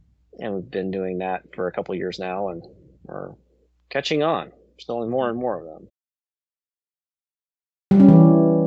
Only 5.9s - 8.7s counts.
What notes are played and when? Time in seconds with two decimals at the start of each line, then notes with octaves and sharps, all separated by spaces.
7.91 G3
8.00 C#4
8.08 E3